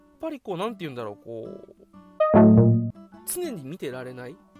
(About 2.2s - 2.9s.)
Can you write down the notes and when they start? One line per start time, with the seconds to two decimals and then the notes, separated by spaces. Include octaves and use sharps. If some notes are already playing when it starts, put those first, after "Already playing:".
Already playing: D#5
2.34 A2 F#3 A3
2.57 A#2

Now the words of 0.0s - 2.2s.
ぱりこう、何て言うんだろう、こう、